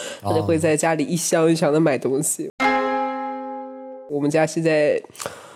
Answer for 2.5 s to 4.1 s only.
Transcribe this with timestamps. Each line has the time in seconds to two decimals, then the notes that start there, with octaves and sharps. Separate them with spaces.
2.60 C4 E4 G#4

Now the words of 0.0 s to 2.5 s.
他就会在家里一箱一箱的买东西。